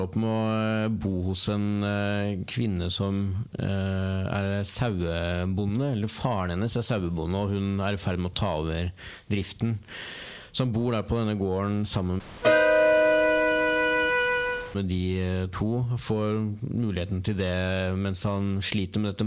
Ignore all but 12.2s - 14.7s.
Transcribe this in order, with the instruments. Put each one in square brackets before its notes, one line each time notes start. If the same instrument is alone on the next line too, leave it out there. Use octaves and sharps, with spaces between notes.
[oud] D#4 C5 D#5 [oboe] B4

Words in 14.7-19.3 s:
med de to. Får muligheten til det mens han sliter med dette